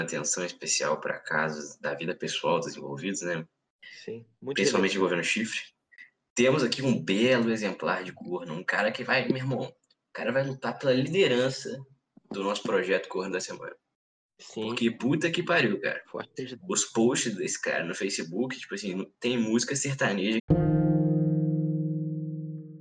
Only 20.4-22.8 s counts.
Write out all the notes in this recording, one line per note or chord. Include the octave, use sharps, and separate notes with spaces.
D#3 F3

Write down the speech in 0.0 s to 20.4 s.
uma atenção especial para casos da vida pessoal dos envolvidos, né? Sim, muito principalmente relevante. envolvendo chifre. Temos aqui um belo exemplar de corno, um cara que vai, meu irmão, o cara vai lutar pela liderança do nosso projeto Corno da Semana. Sim, Porque puta que pariu, cara. forte. Os posts desse cara no Facebook, tipo assim, tem música sertaneja